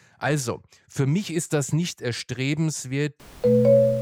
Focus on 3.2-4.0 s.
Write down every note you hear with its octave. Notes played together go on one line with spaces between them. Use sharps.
B2 A3 B4
C#5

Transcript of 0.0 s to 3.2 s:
Also, für mich ist das nicht erstrebenswert.